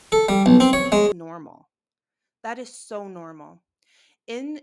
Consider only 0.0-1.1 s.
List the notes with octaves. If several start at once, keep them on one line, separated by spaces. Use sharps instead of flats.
A4
G3
B1
C4
C#5
G#3